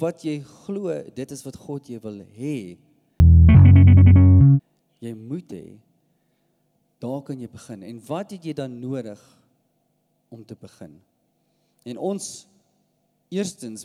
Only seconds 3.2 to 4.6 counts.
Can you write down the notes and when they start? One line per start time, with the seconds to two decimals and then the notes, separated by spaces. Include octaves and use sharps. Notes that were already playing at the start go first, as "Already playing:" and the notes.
Already playing: E2 B2
3.49 A3
3.54 F#2 C#3 F#3
3.65 B3
3.75 C#4
3.87 B3
3.97 C#4
4.06 B3
4.16 C#4
4.40 C#3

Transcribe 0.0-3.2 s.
wat jy glo, dit is wat God jou wil hê.